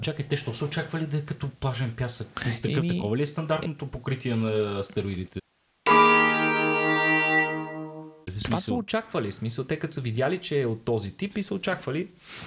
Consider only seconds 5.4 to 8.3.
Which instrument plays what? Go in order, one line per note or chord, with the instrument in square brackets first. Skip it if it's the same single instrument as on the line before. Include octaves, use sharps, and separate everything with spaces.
[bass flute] D#3 [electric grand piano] A#3 G#4 A#4 [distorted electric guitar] G4 [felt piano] B5 D6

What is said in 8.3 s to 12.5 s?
Смисъл... Това са очаквали. Смисъл, те като са видяли, че е от този тип и са очаквали